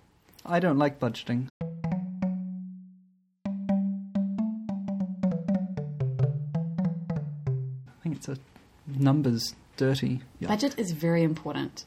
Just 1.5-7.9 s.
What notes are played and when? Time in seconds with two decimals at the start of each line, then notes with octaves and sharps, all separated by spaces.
1.61 E3
1.84 E3
1.92 F#3
2.22 F#3
3.45 G3
3.69 G3
4.15 G3
4.38 A3
4.69 G3
4.88 G3
5.00 F#3
5.23 F#3
5.31 E3
5.48 G3
5.55 F#3
5.77 D3
6.00 C3
6.19 C3
6.23 D3
6.55 E3
6.78 F#3
6.85 E3
7.10 E3
7.16 D3
7.47 C3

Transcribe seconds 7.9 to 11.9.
I think it's a numbers dirty. Yeah. Budget is very important.